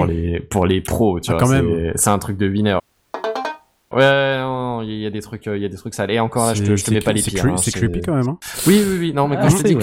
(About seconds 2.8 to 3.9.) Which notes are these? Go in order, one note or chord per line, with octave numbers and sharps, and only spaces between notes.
F#3
A3
C4
D#4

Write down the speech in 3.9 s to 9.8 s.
Ouais, non, non, il y a des trucs, euh, il y a des trucs sales. Et encore là, je te, je te mets pas les c'est pires. hein, C'est creepy quand même. Hein. Oui, oui, oui. Non, mais quand Ah, je te dis ouais.